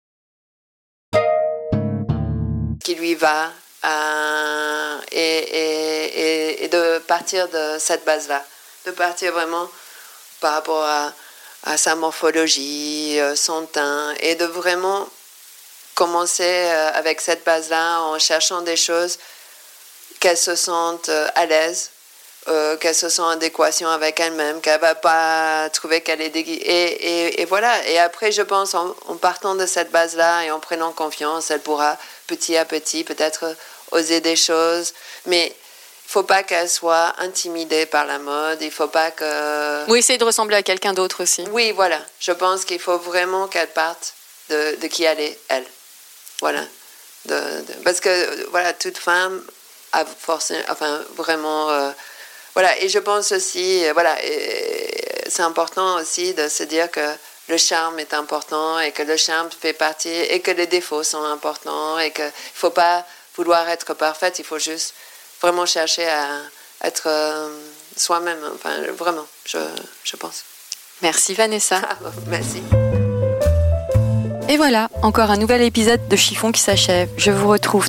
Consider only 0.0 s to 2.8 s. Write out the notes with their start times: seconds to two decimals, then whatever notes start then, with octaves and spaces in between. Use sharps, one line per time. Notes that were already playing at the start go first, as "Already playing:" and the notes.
1.13 A#4 D#5 F5
1.72 G#2 C#3 A3
2.09 D#2 A2 D3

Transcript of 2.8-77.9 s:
qui lui va, et, et, de partir de cette base-là, de partir vraiment par rapport à, à, sa morphologie, euh, son teint, et de vraiment commencer euh, avec cette base-là en cherchant des choses qu'elle se sente euh, à l'aise, qu'elle se sent en adéquation avec elle-même, qu'elle va pas trouver qu'elle est déguisée. Et, et, voilà. Et après, je pense, en, en partant de cette base-là et en prenant confiance, elle pourra petit à petit peut-être oser des choses, mais il faut pas qu'elle soit intimidée par la mode. Il faut pas que. Ou essayer de ressembler à quelqu'un d'autre aussi. Oui, voilà. Je pense qu'il faut vraiment qu'elle parte de, de, qui elle est, elle. Voilà. De, parce que voilà, toute femme a forcément, enfin vraiment, euh, voilà. Et je pense aussi, voilà, c'est important aussi de se dire que le charme est important et que le charme fait partie et que les défauts sont importants et qu'il ne faut pas vouloir être parfaite, il faut juste vraiment chercher à être euh, soi-même. Enfin, vraiment, je, je pense. Merci Vanessa. Ah, merci. Et voilà, encore un nouvel épisode de Chiffon qui s'achève. Je vous retrouve